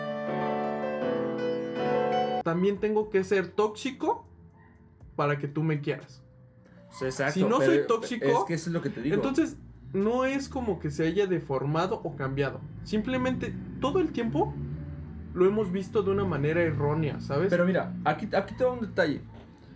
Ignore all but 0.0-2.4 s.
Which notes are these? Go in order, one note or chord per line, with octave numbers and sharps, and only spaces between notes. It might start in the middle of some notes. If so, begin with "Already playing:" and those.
Already playing: D3 A3 D5
D3 F#3 A3 C5
D5
E5
E5
C5
C3 E3 A3 B4
B4
D3 F#3 A3 B4
B4
C5
F#5